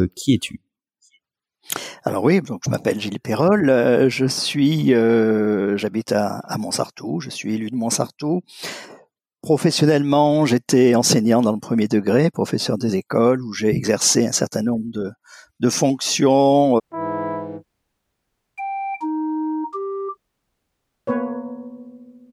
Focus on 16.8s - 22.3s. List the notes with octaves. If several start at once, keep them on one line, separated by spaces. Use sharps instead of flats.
G#2 E3 E4
G5
D#4
G4
A#3 B3 B4 C#5